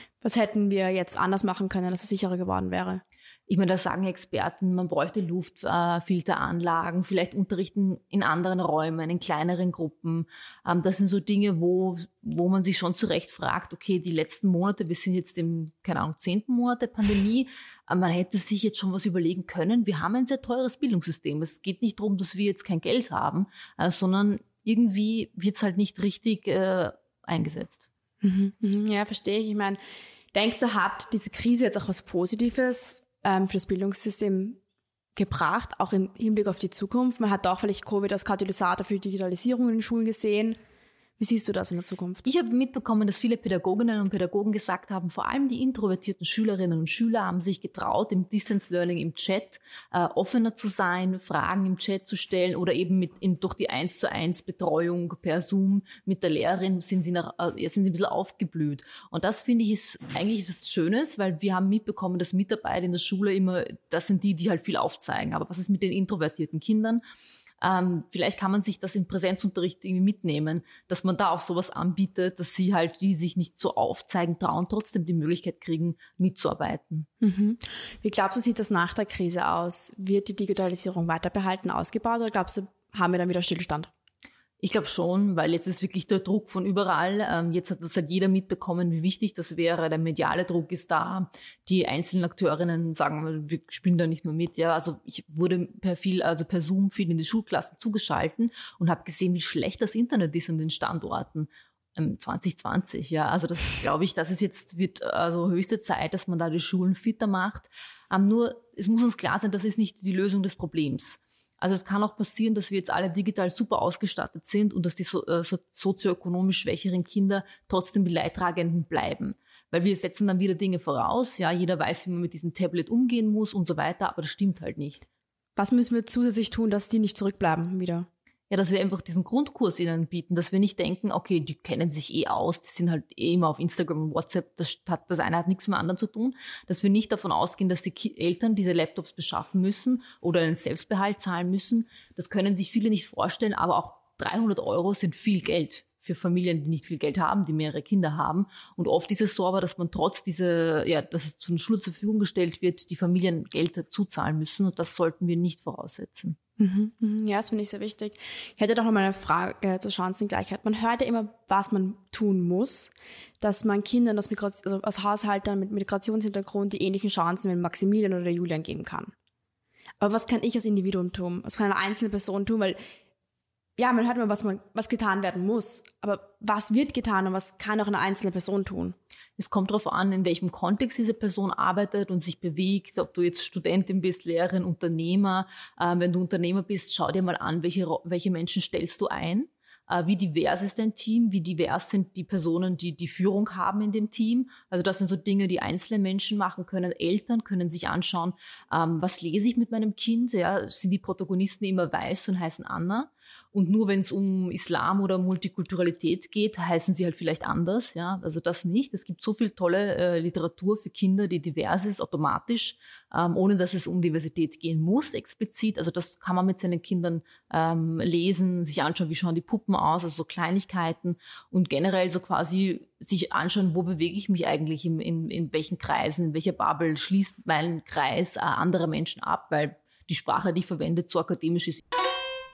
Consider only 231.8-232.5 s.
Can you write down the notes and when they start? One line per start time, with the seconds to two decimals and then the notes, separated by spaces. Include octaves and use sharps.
231.92 B4
231.98 F#4
232.04 C5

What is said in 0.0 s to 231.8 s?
Was hätten wir jetzt anders machen können, dass es sicherer geworden wäre? Ich meine, da sagen Experten, man bräuchte Luftfilteranlagen, vielleicht unterrichten in anderen Räumen, in kleineren Gruppen. Ähm, das sind so Dinge, wo, wo man sich schon zurecht fragt, okay, die letzten Monate, wir sind jetzt im, keine Ahnung, zehnten Monat der Pandemie, äh, man hätte sich jetzt schon was überlegen können. Wir haben ein sehr teures Bildungssystem. Es geht nicht darum, dass wir jetzt kein Geld haben, äh, sondern irgendwie wird es halt nicht richtig äh, eingesetzt. Mhm, mhm. ja, verstehe ich. Ich meine, denkst du, hat diese Krise jetzt auch was Positives ähm, für das Bildungssystem gebracht, auch im Hinblick auf die Zukunft? Man hat auch vielleicht Covid als Katalysator für Digitalisierung in den Schulen gesehen. Wie siehst du das in der Zukunft? Ich habe mitbekommen, dass viele Pädagoginnen und Pädagogen gesagt haben, vor allem die introvertierten Schülerinnen und Schüler haben sich getraut, im Distance Learning im Chat äh, offener zu sein, Fragen im Chat zu stellen oder eben mit in, durch die eins zu eins Betreuung per Zoom mit der Lehrerin sind sie, nach, äh, sind sie ein bisschen aufgeblüht. Und das finde ich ist eigentlich was Schönes, weil wir haben mitbekommen, dass Mitarbeiter in der Schule immer, das sind die, die halt viel aufzeigen. Aber was ist mit den introvertierten Kindern? Ähm, vielleicht kann man sich das im Präsenzunterricht irgendwie mitnehmen, dass man da auch sowas anbietet, dass sie halt, die sich nicht so aufzeigen trauen, trotzdem die Möglichkeit kriegen, mitzuarbeiten. Mhm. Wie glaubst du, sieht das nach der Krise aus? Wird die Digitalisierung weiter behalten, ausgebaut oder glaubst du, haben wir dann wieder Stillstand? Ich glaube schon, weil jetzt ist wirklich der Druck von überall. Ähm, jetzt hat das halt jeder mitbekommen, wie wichtig das wäre. Der mediale Druck ist da. Die einzelnen Akteurinnen sagen, wir spielen da nicht nur mit. Ja, also ich wurde per viel, also per Zoom viel in die Schulklassen zugeschalten und habe gesehen, wie schlecht das Internet ist an den Standorten. 2020, ja. Also das glaube ich, das ist jetzt, wird also höchste Zeit, dass man da die Schulen fitter macht. Ähm, nur, es muss uns klar sein, das ist nicht die Lösung des Problems. Also es kann auch passieren, dass wir jetzt alle digital super ausgestattet sind und dass die so, äh, so, sozioökonomisch schwächeren Kinder trotzdem die Leidtragenden bleiben. Weil wir setzen dann wieder Dinge voraus, ja, jeder weiß, wie man mit diesem Tablet umgehen muss und so weiter, aber das stimmt halt nicht. Was müssen wir zusätzlich tun, dass die nicht zurückbleiben wieder? Ja, dass wir einfach diesen Grundkurs ihnen bieten, dass wir nicht denken, okay, die kennen sich eh aus, die sind halt eh immer auf Instagram und WhatsApp, das, hat, das eine hat nichts mit dem anderen zu tun, dass wir nicht davon ausgehen, dass die Eltern diese Laptops beschaffen müssen oder einen Selbstbehalt zahlen müssen. Das können sich viele nicht vorstellen, aber auch 300 Euro sind viel Geld für Familien, die nicht viel Geld haben, die mehrere Kinder haben. Und oft ist es so aber, dass man trotz diese, ja, dass es zu einer Schule zur Verfügung gestellt wird, die Familien Geld dazu zahlen müssen. Und das sollten wir nicht voraussetzen. Mhm, mhm. Ja, das finde ich sehr wichtig. Ich hätte doch noch mal eine Frage zur Chancengleichheit. Man hört ja immer, was man tun muss, dass man Kindern aus, Migration, also aus Haushaltern mit Migrationshintergrund die ähnlichen Chancen wie Maximilian oder Julian geben kann. Aber was kann ich als Individuum tun? Was kann eine einzelne Person tun? Weil ja, man hört immer, was man, was getan werden muss. Aber was wird getan und was kann auch eine einzelne Person tun? Es kommt darauf an, in welchem Kontext diese Person arbeitet und sich bewegt, ob du jetzt Studentin bist, Lehrerin, Unternehmer. Ähm, wenn du Unternehmer bist, schau dir mal an, welche, welche Menschen stellst du ein. Äh, wie divers ist dein Team? Wie divers sind die Personen, die die Führung haben in dem Team? Also das sind so Dinge, die einzelne Menschen machen können. Eltern können sich anschauen, ähm, was lese ich mit meinem Kind? Ja, sind die Protagonisten immer weiß und heißen Anna? Und nur wenn es um Islam oder Multikulturalität geht, heißen sie halt vielleicht anders. Ja, also das nicht. Es gibt so viel tolle äh, Literatur für Kinder, die divers ist, automatisch, ähm, ohne dass es um Diversität gehen muss, explizit. Also das kann man mit seinen Kindern ähm, lesen, sich anschauen, wie schauen die Puppen aus, also so Kleinigkeiten und generell so quasi sich anschauen, wo bewege ich mich eigentlich, in, in, in welchen Kreisen, in welcher Bubble schließt mein Kreis äh, andere Menschen ab, weil die Sprache, die ich verwende, zu akademisch ist.